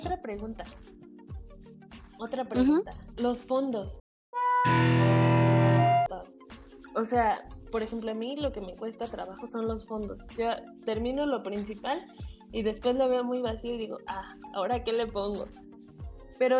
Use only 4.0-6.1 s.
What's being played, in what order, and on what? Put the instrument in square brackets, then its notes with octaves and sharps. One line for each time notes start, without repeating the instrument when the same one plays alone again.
[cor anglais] B4
[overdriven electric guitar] B2 E3
[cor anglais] G3
F5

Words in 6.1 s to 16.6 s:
Pau. O sea, por ejemplo, a mí lo que me cuesta trabajo son los fondos. Yo termino lo principal y después lo veo muy vacío y digo, ah, ¿ahora qué le pongo? Pero